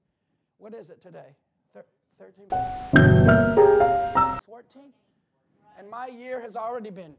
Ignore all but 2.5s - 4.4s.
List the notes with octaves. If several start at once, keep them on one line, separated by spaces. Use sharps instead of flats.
F#5
G1 E2 B2 G6
A#3 E5 F6
G4 G#4 A#5
F5
A#5 E6